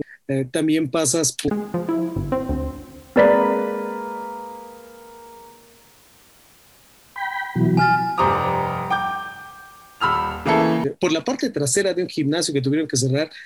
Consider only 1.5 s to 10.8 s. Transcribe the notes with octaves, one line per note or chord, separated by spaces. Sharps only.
G#3
F3
E4
G1
C4
D2
G#3 A#3 C4 B4 D5 B6
G5 B5
B2 E3 F#3
G#5 F6 A6
F1 G2 C5 A#5 D6 D#6
G5 D6 G6
D#1 B5 E6 F6 F7
C#3 E3 A#3 E4 A4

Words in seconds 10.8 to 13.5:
por, la parte trasera de un gimnasio que tuvieron que cerrar,